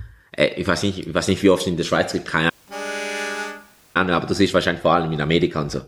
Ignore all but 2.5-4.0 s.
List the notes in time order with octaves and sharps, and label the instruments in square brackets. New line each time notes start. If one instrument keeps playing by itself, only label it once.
[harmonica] G3 G#3 D4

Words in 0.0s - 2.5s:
Äh, ich weiß nicht, ich weiß nicht, wie oft es in der Schweiz gibt, keine